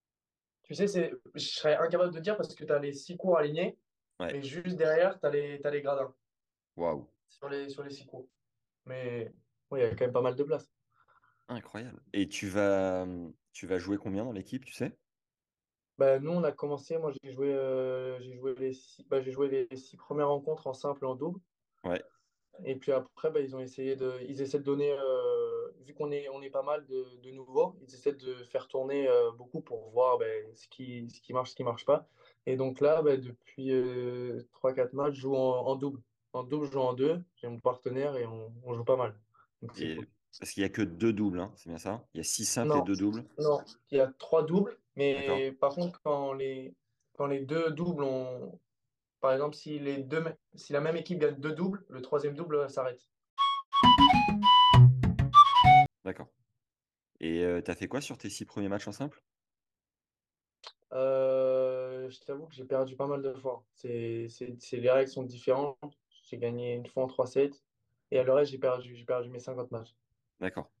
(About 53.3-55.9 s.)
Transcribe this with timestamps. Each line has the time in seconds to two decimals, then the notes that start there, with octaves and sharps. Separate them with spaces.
53.38 C#6
53.73 C#6
53.82 B3 B5
53.98 C#4 B5
54.08 F#5
54.13 B3 G#5
54.28 G#3
54.43 B5
54.73 B2
55.03 F2
55.19 C#3
55.34 D6
55.44 C#6
55.54 B5
55.64 C#3 F#5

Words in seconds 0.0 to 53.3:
Tu sais, je serais incapable de dire parce que tu as les six cours alignés, Ouais. mais juste derrière, tu as les, t'as les gradins Waouh, sur les, sur les six cours. Mais il y a quand même pas mal de place. incroyable. Et tu vas, tu vas jouer combien dans l'équipe, tu sais? Bah, nous, on a commencé. Moi, j'ai joué, euh, j'ai joué les six, bah, j'ai joué les six premières rencontres en simple et en double. Ouais. Et puis après, bah, ils ont essayé de, ils essaient de donner, euh, vu qu'on est, on est pas mal de, de nouveaux, ils essaient de faire tourner euh, beaucoup pour voir bah, ce qui, ce qui marche, ce qui marche pas. Et donc là, bah, depuis euh, 3-4 matchs, je joue en, en double. En double, je joue en deux. J'ai mon partenaire et on, on joue pas mal. Donc c'est Et cool. Parce qu'il y a que deux doubles, hein, c'est bien ça? Il y a six simples et deux doubles. non, il y a trois doubles, mais par contre, quand les, quand les deux doubles ont, par exemple, si les deux, si la même équipe gagne deux doubles, le troisième double s'arrête.